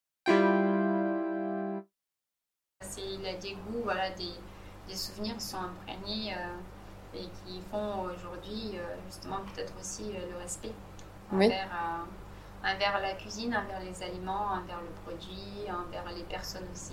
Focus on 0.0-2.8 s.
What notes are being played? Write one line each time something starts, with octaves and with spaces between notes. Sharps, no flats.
G3 E4 F4 G5